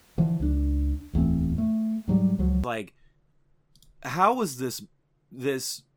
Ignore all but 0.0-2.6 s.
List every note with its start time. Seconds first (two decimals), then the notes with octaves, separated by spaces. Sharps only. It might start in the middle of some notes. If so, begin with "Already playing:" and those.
0.18 D3 E3 F3
0.40 C#2 D4
1.13 D1 E2 A3 C4
1.58 A3
2.08 G#2 F#3 G3
2.39 C#2 F3 F#3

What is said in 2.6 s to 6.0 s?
like, how was this this